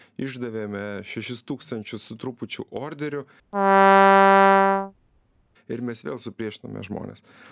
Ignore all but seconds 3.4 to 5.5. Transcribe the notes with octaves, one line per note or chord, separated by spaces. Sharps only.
G3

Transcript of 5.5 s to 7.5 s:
ir mes vėl supriešiname žmonės.